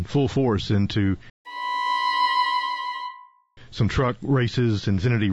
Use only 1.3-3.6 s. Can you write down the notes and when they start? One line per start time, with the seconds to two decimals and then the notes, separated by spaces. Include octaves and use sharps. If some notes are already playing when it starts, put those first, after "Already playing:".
1.52 B5 C6